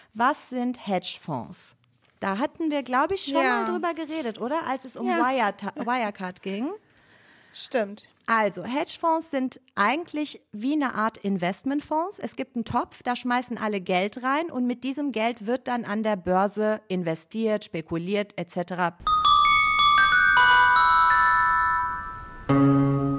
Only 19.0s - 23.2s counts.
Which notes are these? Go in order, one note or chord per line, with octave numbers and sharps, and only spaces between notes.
D#6
D6
C#7
D6
G6
F#6
B5
E6
A6
C#3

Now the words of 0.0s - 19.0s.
Was sind Hedgefonds? Da hatten wir, glaube ich, schon Ja. mal drüber geredet, oder? Als es um Ja. Wirecard, Wirecard ging. Stimmt. Also, Hedgefonds sind eigentlich wie eine Art Investmentfonds. Es gibt einen Topf, da schmeißen alle Geld rein und mit diesem Geld wird dann an der Börse investiert, spekuliert etc.